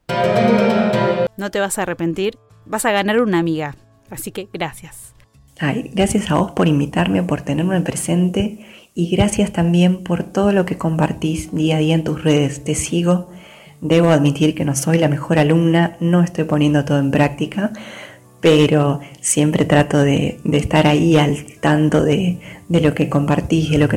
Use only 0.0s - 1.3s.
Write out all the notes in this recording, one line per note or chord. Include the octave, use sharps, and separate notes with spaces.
F3 G3
F#3 G#3
G#3 A#3
G#3 A#3
G3 A3
F#3 G#3
F3 G3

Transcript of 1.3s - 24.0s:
No te vas a arrepentir, vas a ganar una amiga. Así que gracias. Ay, gracias a vos por invitarme, por tenerme presente y gracias también por todo lo que compartís día a día en tus redes. Te sigo. Debo admitir que no soy la mejor alumna, no estoy poniendo todo en práctica, pero siempre trato de, estar ahí al tanto de, lo que compartís, de lo que